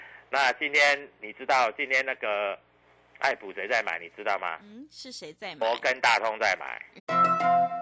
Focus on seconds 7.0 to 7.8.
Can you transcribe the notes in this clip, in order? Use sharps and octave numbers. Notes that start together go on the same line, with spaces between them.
C3 F3 C4 E5
E5
C3 F3 C4 F5